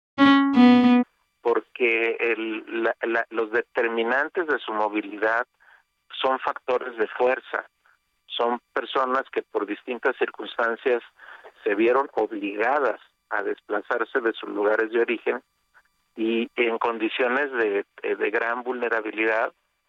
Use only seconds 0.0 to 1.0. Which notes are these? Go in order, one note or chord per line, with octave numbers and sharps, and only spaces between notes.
C#4
B3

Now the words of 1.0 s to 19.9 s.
porque el, los determinantes de su movilidad son factores de fuerza, son personas que por distintas circunstancias se vieron obligadas a desplazarse de sus lugares de origen y en condiciones de, de gran vulnerabilidad,